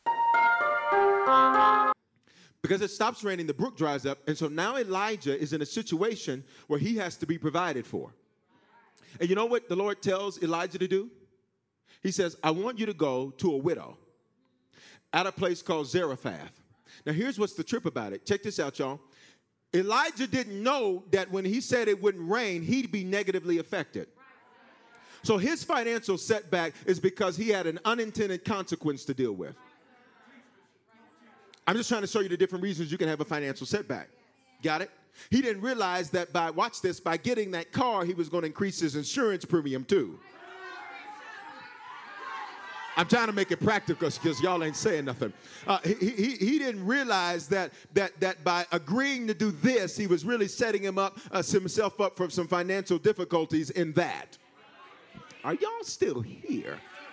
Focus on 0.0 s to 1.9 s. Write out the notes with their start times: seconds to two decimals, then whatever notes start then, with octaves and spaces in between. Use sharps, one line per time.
0.06 A#5
0.34 F5
0.61 D5
0.92 G4
1.26 C4
1.54 G#4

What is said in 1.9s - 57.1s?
Because it stops raining, the brook dries up. And so now Elijah is in a situation where he has to be provided for. And you know what the Lord tells Elijah to do? He says, I want you to go to a widow at a place called Zarephath. Now, here's what's the trip about it. Check this out, y'all. Elijah didn't know that when he said it wouldn't rain, he'd be negatively affected. So his financial setback is because he had an unintended consequence to deal with. I'm just trying to show you the different reasons you can have a financial setback. Got it? He didn't realize that by, watch this, by getting that car, he was going to increase his insurance premium too. I'm trying to make it practical because y'all ain't saying nothing. Uh, he, he, he didn't realize that, that, that by agreeing to do this, he was really setting him up, uh, himself up for some financial difficulties in that. Are y'all still here?